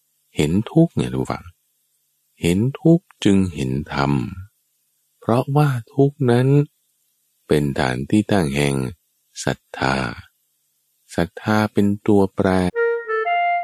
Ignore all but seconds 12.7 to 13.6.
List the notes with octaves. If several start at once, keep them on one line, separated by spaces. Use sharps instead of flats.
A#4
A4
F5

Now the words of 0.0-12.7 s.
เห็นทุกเนี่ยทุกฝังเห็นทุกจึงเห็นธรรมเพราะว่าทุกนั้นเป็นฐานที่ตั้งแห่งศรัทธาศรัทธาเป็นตัวแปร